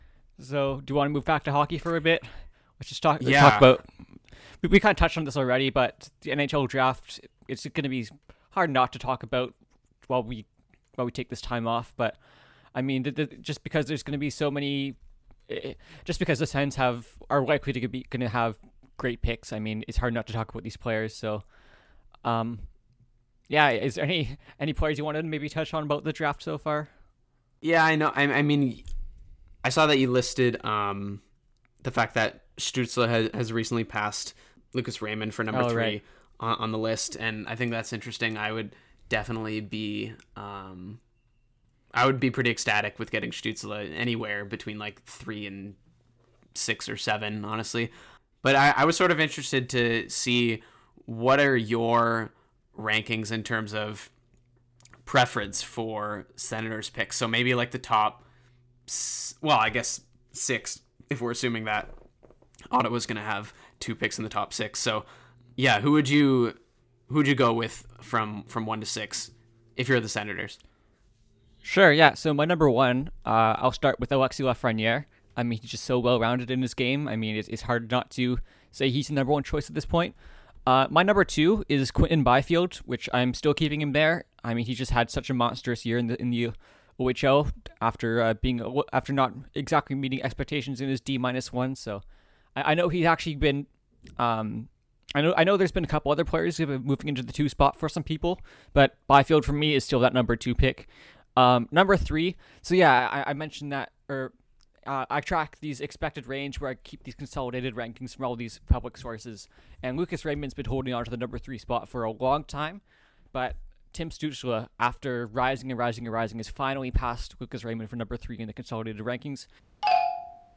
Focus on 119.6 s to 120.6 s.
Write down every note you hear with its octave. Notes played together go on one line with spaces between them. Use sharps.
F5 F#5 G#5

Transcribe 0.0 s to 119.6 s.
So, do you want to move back to hockey for a bit? Let's just talk. Yeah. talk about. We, we kind of touched on this already, but the NHL draft. It's going to be hard not to talk about while we while we take this time off. But I mean, the, the, just because there's going to be so many, eh, just because the Sens have are likely to be going to have great picks. I mean, it's hard not to talk about these players. So, um, yeah. Is there any any players you wanted to maybe touch on about the draft so far? Yeah, I know. I, I mean, I saw that you listed um, the fact that Stützle has, has recently passed Lucas Raymond for number Oh, three right. on, on the list, and I think that's interesting. I would definitely be, um, I would be pretty ecstatic with getting Stützle anywhere between like three and six or seven, honestly. But I, I was sort of interested to see what are your rankings in terms of preference for Senators picks. So maybe like the top, well, I guess six, if we're assuming that Ottawa's going to have two picks in the top six. So yeah, who would you who would you go with from from one to six if you're the Senators? Sure, yeah. So my number one, uh, I'll start with Alexi Lafreniere. I mean, he's just so well rounded in his game. I mean, it's, it's hard not to say he's the number one choice at this point. Uh, my number two is Quinton Byfield, which I'm still keeping him there. I mean, he just had such a monstrous year in the in the OHL after uh, being after not exactly meeting expectations in his D minus one. So I, I know he's actually been. Um, I know I know there's been a couple other players who have been moving into the two spot for some people, but Byfield for me is still that number two pick. Um, number three. So yeah, I, I mentioned that, or uh, I track these expected range where I keep these consolidated rankings from all these public sources. And Lucas Raymond's been holding on to the number three spot for a long time, but Tim Stützle, after rising and rising and rising, has finally passed Lucas Raymond for number three in the consolidated rankings.